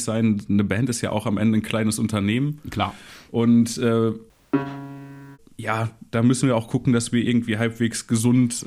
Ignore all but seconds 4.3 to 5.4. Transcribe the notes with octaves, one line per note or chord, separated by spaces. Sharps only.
C#3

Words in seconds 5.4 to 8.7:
ja, da müssen wir auch gucken, dass wir irgendwie halbwegs gesund